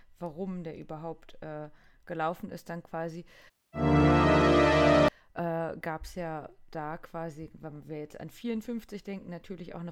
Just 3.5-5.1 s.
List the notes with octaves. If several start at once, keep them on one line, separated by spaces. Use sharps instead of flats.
D#2 D3 F3 A#3 D4 E5
D#5
D5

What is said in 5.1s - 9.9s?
äh, gab es ja da quasi, wenn wir jetzt an 54 denken, natürlich auch eine